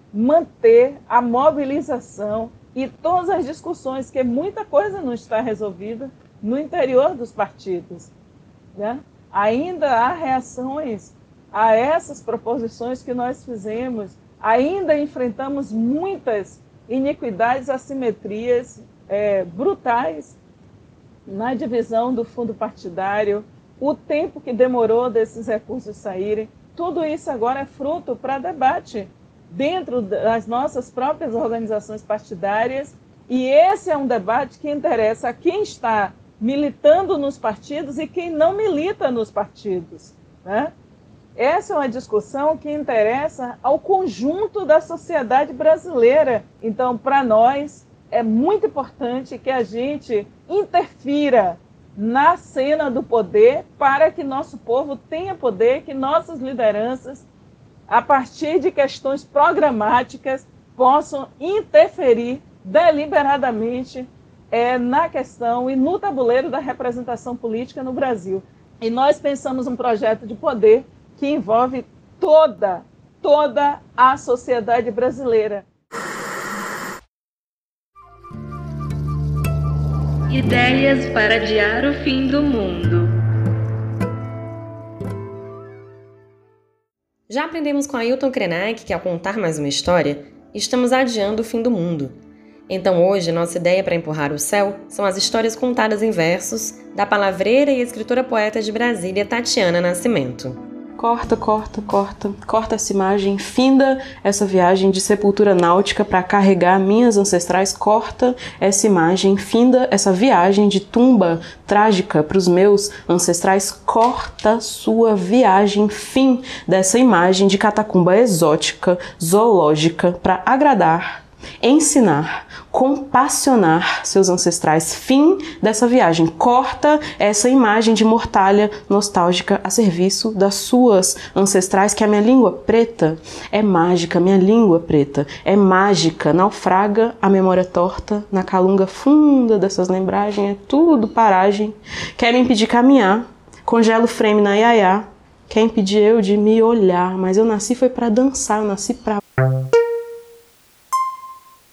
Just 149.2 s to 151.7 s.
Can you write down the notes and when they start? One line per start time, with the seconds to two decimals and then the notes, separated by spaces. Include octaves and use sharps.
149.38 C3
149.73 A#4
150.93 C6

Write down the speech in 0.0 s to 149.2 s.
manter a mobilização e todas as discussões, que muita coisa não está resolvida no interior dos partidos. Né? Ainda há reações a essas proposições que nós fizemos, ainda enfrentamos muitas iniquidades, assimetrias é, brutais na divisão do fundo partidário, o tempo que demorou desses recursos saírem, tudo isso agora é fruto para debate dentro das nossas próprias organizações partidárias, e esse é um debate que interessa a quem está militando nos partidos e quem não milita nos partidos. Né? Essa é uma discussão que interessa ao conjunto da sociedade brasileira. Então, para nós, é muito importante que a gente interfira na cena do poder para que nosso povo tenha poder, que nossas lideranças, a partir de questões programáticas, possam interferir deliberadamente é, na questão e no tabuleiro da representação política no Brasil. E nós pensamos um projeto de poder que envolve toda, toda a sociedade brasileira. Ideias para adiar o fim do mundo. Já aprendemos com Ailton Krenak que ao contar mais uma história, estamos adiando o fim do mundo. Então hoje, nossa ideia para empurrar o céu são as histórias contadas em versos da palavreira e escritora poeta de Brasília Tatiana Nascimento corta, corta, corta, corta essa imagem, finda essa viagem de sepultura náutica para carregar minhas ancestrais, corta essa imagem, finda essa viagem de tumba trágica para os meus ancestrais, corta sua viagem, fim dessa imagem de catacumba exótica, zoológica para agradar ensinar, compassionar seus ancestrais. Fim dessa viagem. Corta essa imagem de mortalha nostálgica a serviço das suas ancestrais, que a minha língua preta é mágica, minha língua preta é mágica, naufraga a memória torta na calunga funda dessas lembragens, é tudo paragem. Quer me impedir caminhar, congela o frame na iaiá, quer impedir eu de me olhar, mas eu nasci foi para dançar, eu nasci para